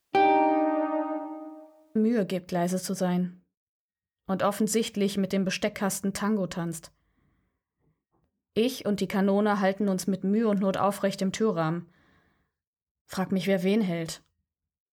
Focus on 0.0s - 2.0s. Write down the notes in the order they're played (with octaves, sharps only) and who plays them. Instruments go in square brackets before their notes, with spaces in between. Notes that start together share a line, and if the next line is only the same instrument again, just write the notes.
[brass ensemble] D4 D#4 [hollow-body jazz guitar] G4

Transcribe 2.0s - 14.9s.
Mühe gibt, leise zu sein. Und offensichtlich mit dem Besteckkasten Tango tanzt. Ich und die Kanone halten uns mit Mühe und Not aufrecht im Türrahmen. Frag mich, wer wen hält.